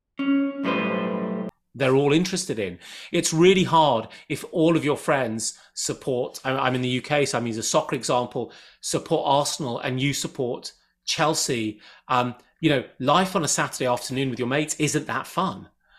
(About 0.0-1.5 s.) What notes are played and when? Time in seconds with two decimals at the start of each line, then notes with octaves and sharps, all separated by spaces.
0.19 C#4
0.63 B1 A2 G3 B4 C5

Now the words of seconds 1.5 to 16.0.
they're all interested in. It's really hard if all of your friends support. I'm in the UK, so I mean, a soccer example, support Arsenal and you support Chelsea. Um, you know, life on a Saturday afternoon with your mates isn't that fun.